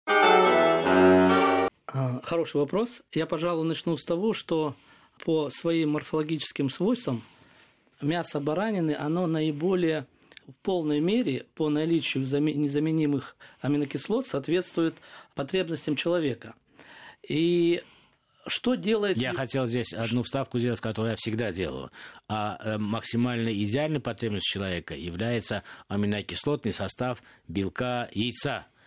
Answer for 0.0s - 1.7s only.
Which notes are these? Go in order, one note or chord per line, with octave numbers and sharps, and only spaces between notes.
G#3 D#4 G4
F#3 A4
E2 E5
F#2
G4 A4 A#4 C#5 D5